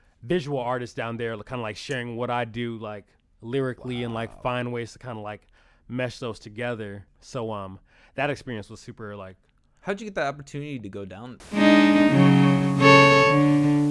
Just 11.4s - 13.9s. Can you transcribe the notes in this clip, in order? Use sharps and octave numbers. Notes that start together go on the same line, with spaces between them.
G#3 D4 D#4
C#3 F#3
C#3 A4 C#5
D3